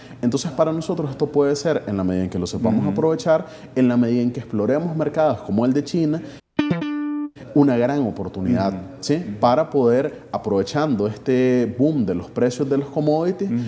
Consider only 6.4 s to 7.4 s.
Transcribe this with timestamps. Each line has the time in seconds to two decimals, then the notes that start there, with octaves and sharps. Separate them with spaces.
6.59 D4
6.70 E3
6.81 D4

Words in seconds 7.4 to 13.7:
una gran oportunidad ¿sí? para poder, aprovechando este boom de los precios de los commodities,